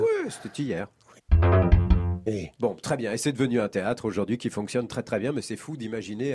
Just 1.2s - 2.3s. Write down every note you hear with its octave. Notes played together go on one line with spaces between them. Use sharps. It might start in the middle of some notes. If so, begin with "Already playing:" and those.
E2
F2
F#2
F2
F2
F2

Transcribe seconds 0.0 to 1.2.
Oui, c'était hier.